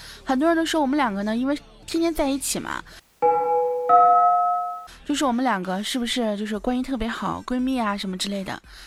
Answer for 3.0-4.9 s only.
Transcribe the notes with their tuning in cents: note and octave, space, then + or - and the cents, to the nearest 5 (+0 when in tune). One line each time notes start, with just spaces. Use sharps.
B4 +0 G#5 +0
F5 +30 E6 -35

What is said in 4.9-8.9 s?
就是我们两个是不是就是关系特别好，闺蜜啊什么之类的。